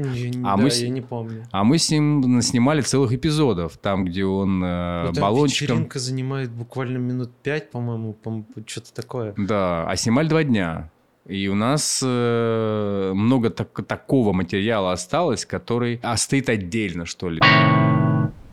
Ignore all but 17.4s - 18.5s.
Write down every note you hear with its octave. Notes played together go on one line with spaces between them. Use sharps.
A2 C3 D#3 B4 C#5 A#5